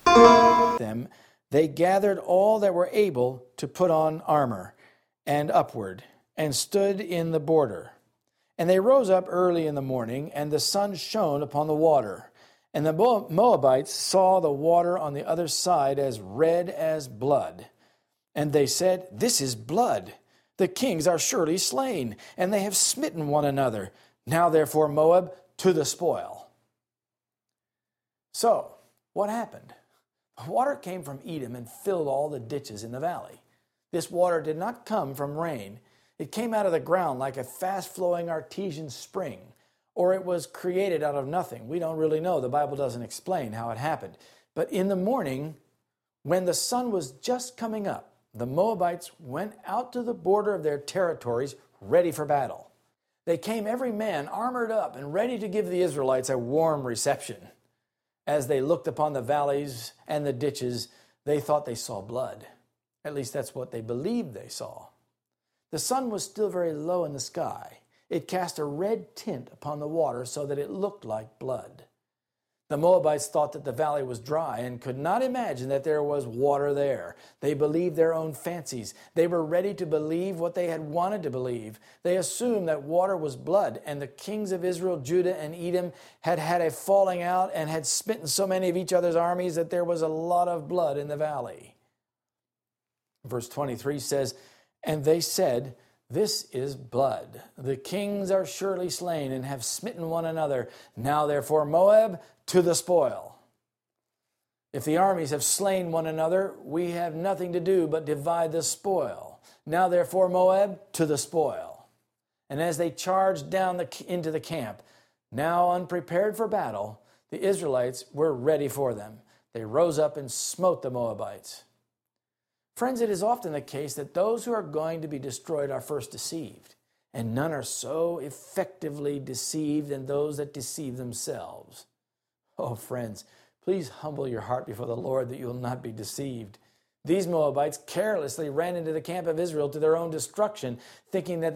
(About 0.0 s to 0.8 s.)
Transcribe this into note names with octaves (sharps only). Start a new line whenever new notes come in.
F4
A#3
E4